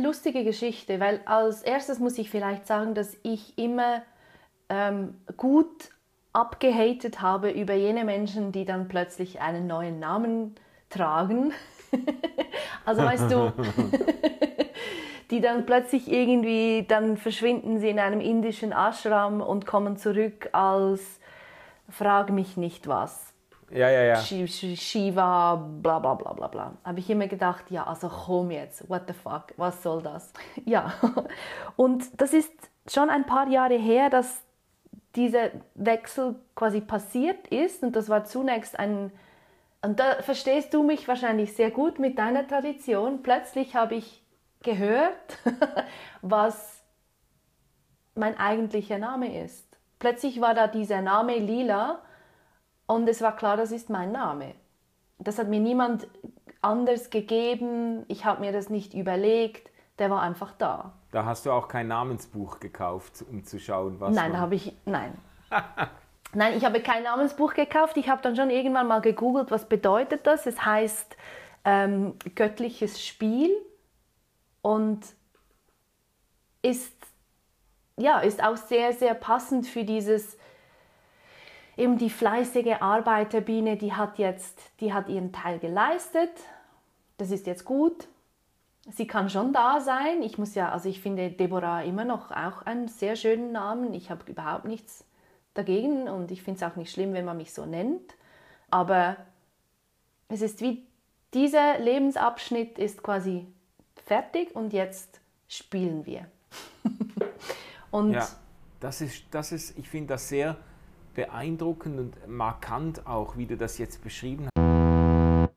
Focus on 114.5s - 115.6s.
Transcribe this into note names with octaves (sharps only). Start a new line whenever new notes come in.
E2